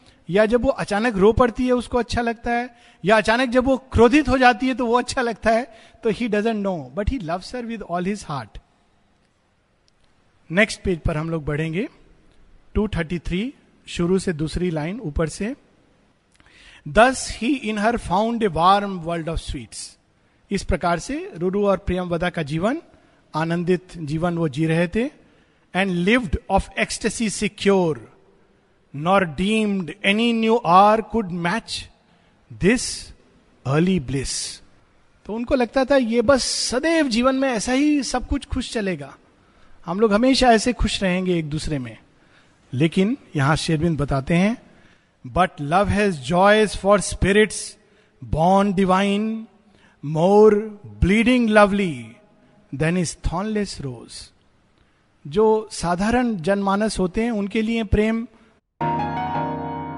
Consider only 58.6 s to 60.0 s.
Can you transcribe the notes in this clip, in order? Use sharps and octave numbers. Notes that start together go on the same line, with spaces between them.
F2 D#3 A#3 D4 F4 A#5
G#5
F#5
A#5
F2 D#3 A#3 D4 F4 G#5